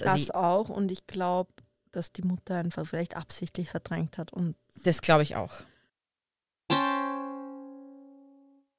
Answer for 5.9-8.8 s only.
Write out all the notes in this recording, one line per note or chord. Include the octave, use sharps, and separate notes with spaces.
C#4 C5 G5 A5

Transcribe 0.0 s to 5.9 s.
Also das ich, auch und ich glaube, dass die Mutter einfach vielleicht absichtlich verdrängt hat und das glaube ich auch.